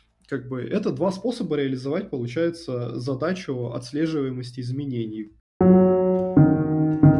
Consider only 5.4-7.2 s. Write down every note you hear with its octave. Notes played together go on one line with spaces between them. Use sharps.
F#3
D#3
D#3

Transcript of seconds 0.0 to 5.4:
как бы это два способа реализовать, получается, задачу отслеживаемости изменений.